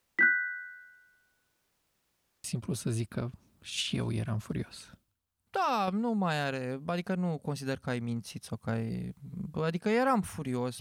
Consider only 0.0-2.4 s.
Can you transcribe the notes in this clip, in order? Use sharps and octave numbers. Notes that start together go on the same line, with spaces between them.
F#6 G6 B6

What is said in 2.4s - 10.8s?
simplu să zic că și eu eram furios. Da, nu mai are, adică nu consider că ai mințit sau că ai... Adică eram furios.